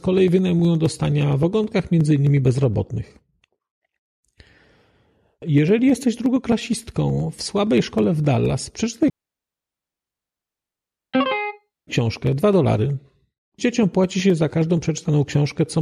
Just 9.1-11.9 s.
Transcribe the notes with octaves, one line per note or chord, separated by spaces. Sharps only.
C4
C#5
C5
G#4